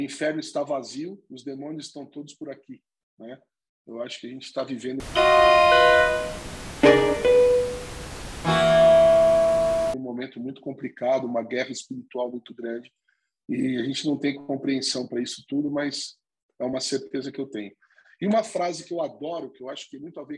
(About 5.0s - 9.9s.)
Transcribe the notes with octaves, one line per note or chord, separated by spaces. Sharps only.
F4 F#4 D#5
B4
D4 D#4 G#4 A#4 C5 D5
B4
E3 A#3 F#4